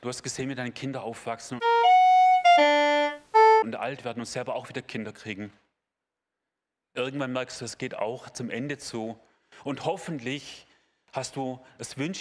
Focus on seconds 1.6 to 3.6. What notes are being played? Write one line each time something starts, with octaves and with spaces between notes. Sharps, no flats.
A#4
F#5
F5
D4
A4